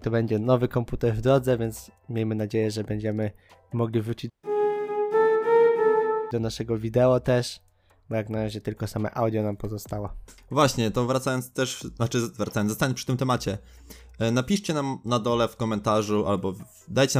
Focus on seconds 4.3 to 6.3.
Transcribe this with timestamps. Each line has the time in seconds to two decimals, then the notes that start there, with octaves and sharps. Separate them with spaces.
4.47 G#4
5.12 A4
5.45 A#4
5.78 A4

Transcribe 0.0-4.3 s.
to będzie. Nowy komputer w drodze, więc miejmy nadzieję, że będziemy mogli wrócić